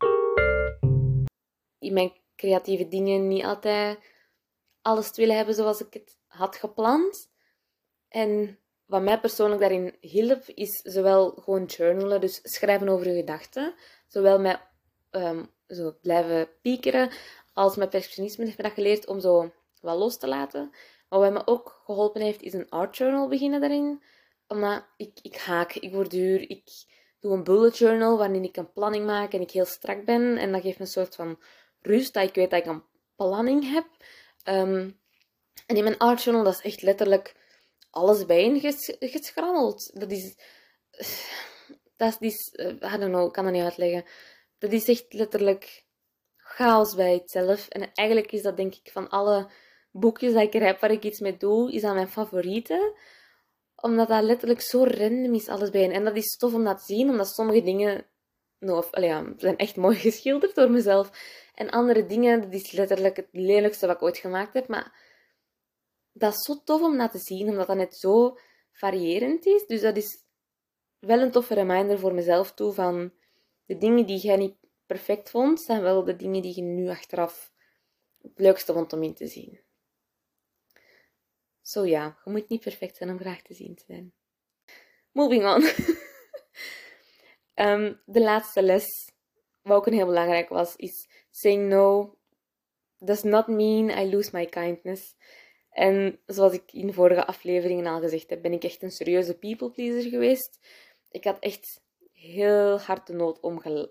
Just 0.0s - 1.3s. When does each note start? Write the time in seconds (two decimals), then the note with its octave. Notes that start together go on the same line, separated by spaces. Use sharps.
0.01 G4 G#4 A#4 C#6
0.37 C2 A4 C5 D5 F6 C7
0.83 G1 C3